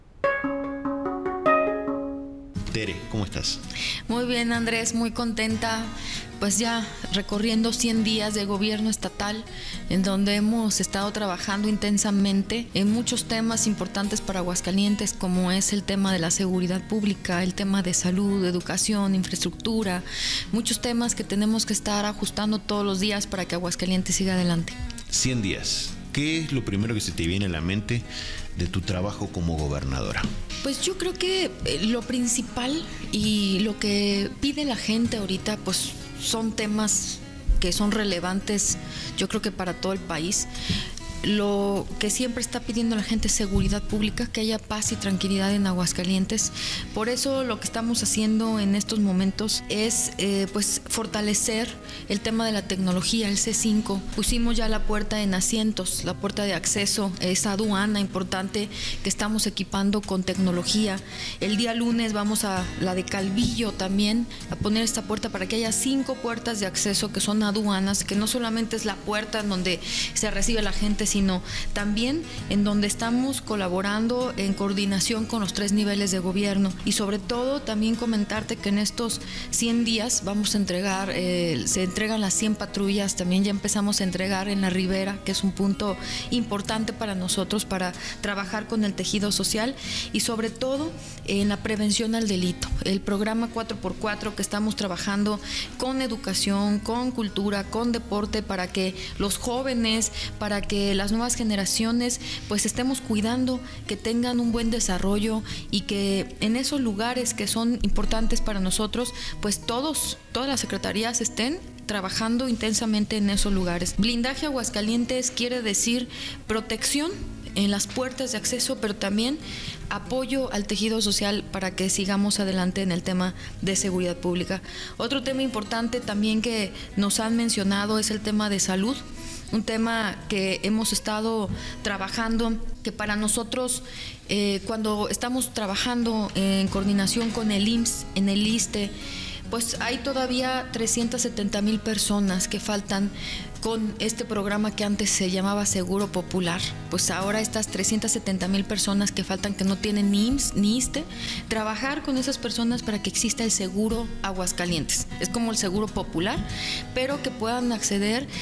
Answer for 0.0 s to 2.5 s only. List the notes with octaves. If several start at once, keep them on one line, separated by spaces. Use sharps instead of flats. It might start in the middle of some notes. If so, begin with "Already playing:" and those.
C#5
C#4
C#5
C#4
F#4
F#4
C#4 D#5
G#4
C#4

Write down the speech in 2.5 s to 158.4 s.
Tere, ¿cómo estás? Muy bien Andrés, muy contenta pues ya recorriendo 100 días de gobierno estatal, en donde hemos estado trabajando intensamente en muchos temas importantes para Aguascalientes, como es el tema de la seguridad pública, el tema de salud, educación, infraestructura, muchos temas que tenemos que estar ajustando todos los días para que Aguascalientes siga adelante. 100 días. ¿Qué es lo primero que se te viene a la mente de tu trabajo como gobernadora? Pues yo creo que eh, lo principal y lo que pide la gente ahorita, pues son temas que son relevantes, yo creo que para todo el país lo que siempre está pidiendo la gente es seguridad pública, que haya paz y tranquilidad en Aguascalientes. Por eso lo que estamos haciendo en estos momentos es eh, pues fortalecer el tema de la tecnología, el C5. Pusimos ya la puerta en asientos, la puerta de acceso, esa aduana importante que estamos equipando con tecnología. El día lunes vamos a la de Calvillo también a poner esta puerta para que haya cinco puertas de acceso que son aduanas, que no solamente es la puerta en donde se recibe la gente, sino también en donde estamos colaborando en coordinación con los tres niveles de gobierno. Y sobre todo también comentarte que en estos 100 días vamos a entregar, eh, se entregan las 100 patrullas, también ya empezamos a entregar en la ribera, que es un punto importante para nosotros para trabajar con el tejido social. Y sobre todo en la prevención al delito. El programa 4x4 que estamos trabajando con educación, con cultura, con deporte para que los jóvenes, para que la las nuevas generaciones pues estemos cuidando que tengan un buen desarrollo y que en esos lugares que son importantes para nosotros pues todos, todas las secretarías estén trabajando intensamente en esos lugares. Blindaje Aguascalientes quiere decir protección en las puertas de acceso, pero también apoyo al tejido social para que sigamos adelante en el tema de seguridad pública. Otro tema importante también que nos han mencionado es el tema de salud un tema que hemos estado trabajando, que para nosotros eh, cuando estamos trabajando en coordinación con el IMSS, en el ISTE, pues hay todavía 370 mil personas que faltan con este programa que antes se llamaba Seguro Popular. Pues ahora estas 370 mil personas que faltan que no tienen ni IMSS ISTE, trabajar con esas personas para que exista el seguro Aguascalientes. Es como el seguro popular, pero que puedan acceder